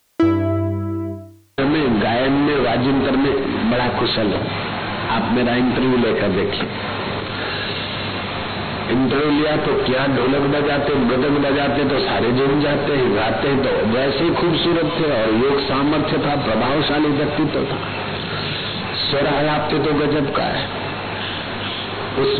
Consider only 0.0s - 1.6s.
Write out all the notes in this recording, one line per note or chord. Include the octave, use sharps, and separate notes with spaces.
G2 E4